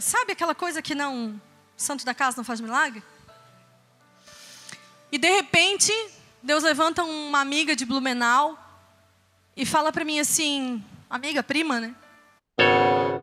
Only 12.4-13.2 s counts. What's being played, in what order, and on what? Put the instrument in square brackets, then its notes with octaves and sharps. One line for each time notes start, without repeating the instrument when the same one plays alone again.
[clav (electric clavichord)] G#1 A4 C#5 [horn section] C#3 B3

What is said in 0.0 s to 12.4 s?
Sabe aquela coisa que não. Santo da casa não faz milagre? E de repente, Deus levanta uma amiga de Blumenau e fala para mim assim: amiga, prima, né?